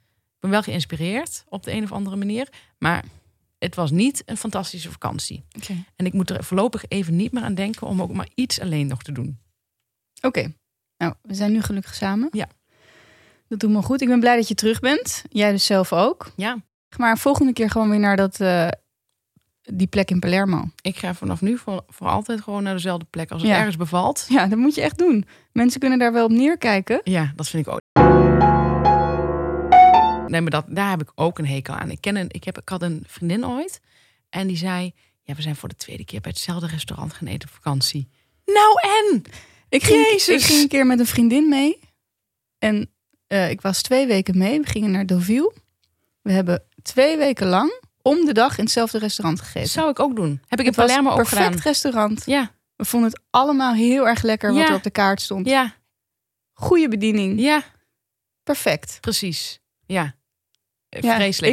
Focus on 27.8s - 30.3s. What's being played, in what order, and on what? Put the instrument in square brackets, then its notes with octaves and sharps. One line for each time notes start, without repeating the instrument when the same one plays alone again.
[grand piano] D2 D3 F3 B3 F#4 [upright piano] G#5
[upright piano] G#5
G#5
F#5
A5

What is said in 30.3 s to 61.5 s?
Nee, maar dat, daar heb ik ook een hekel aan. Ik, ken een, ik, heb, ik had een vriendin ooit. En die zei, ja, we zijn voor de tweede keer bij hetzelfde restaurant gaan eten op vakantie. Nou en? Ik ging, Jezus. ik ging een keer met een vriendin mee. En eh, ik was twee weken mee. We gingen naar Deauville. We hebben twee weken lang om de dag in hetzelfde restaurant gegeten. Zou ik ook doen. Heb ik in het was Palermo een ook perfect gedaan. restaurant. Ja, We vonden het allemaal heel erg lekker wat Ja. er op de kaart stond. ja, Goede bediening. ja, Perfect. precies. Ja, Ja, vreselijk.